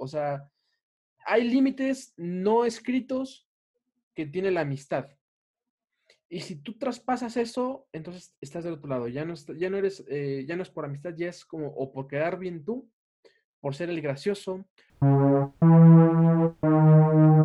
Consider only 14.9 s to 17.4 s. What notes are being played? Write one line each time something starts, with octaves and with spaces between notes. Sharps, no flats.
C#3
E3
D#3